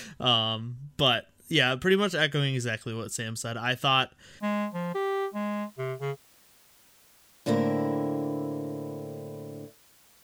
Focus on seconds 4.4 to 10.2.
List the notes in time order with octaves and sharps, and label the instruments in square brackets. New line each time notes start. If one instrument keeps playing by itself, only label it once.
[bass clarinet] G#3
F3
G4
G#3
C3
C#3
[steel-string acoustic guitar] A2 D3 A#3 C4 E4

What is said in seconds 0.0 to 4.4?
Um, but yeah, pretty much echoing exactly what Sam said. I thought